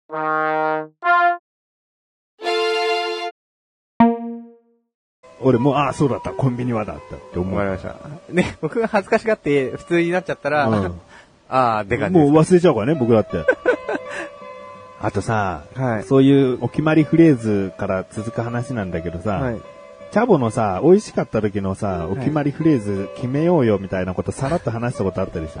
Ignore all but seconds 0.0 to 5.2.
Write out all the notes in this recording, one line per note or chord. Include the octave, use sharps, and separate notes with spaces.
D#3
F4
F4 A4 F5
A#3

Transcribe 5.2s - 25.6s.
俺もう、ああ、そうだった、コンビニはだったって思う。わかりました。ね、僕が恥ずかしがって普通になっちゃったら、うんああ、でかいもう。忘れちゃうからね、僕だって。あとさ、はいそういうお決まりフレーズから続く話なんだけどさ、はい。チャボのさ、美味しかった時のさ、お決まりフレーズ決めようよみたいなことさらっと話したことあったでしょ？